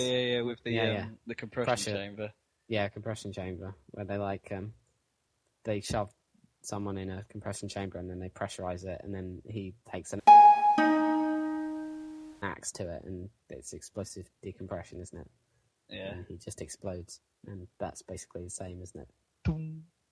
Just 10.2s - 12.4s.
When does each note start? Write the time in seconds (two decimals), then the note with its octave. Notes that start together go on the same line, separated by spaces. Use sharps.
10.27 G#5
10.78 D#4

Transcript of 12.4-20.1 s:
axe to it, and it's explosive decompression, isn't it? Yeah. And he just explodes, and that's basically the same, isn't it? Boom.